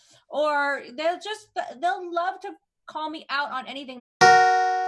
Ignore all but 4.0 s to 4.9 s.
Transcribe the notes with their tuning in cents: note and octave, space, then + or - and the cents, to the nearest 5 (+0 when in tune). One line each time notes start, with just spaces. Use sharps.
F#4 +0 A#4 +0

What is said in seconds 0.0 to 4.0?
or they'll just they'll love to call me out on anything.